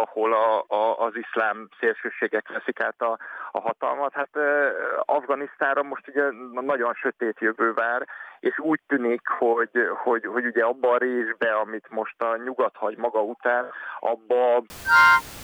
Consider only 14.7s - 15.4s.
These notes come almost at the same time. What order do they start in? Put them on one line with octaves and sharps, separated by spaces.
G6 A#5 F6 C6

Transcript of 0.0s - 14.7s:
ahol a, a, az iszlám szélsőségek veszik át a, a hatalmat. Hát e, Afganisztánra most ugye nagyon sötét jövő vár, és úgy tűnik, hogy, hogy, hogy ugye abba a részbe, amit most a nyugat hagy maga után, abba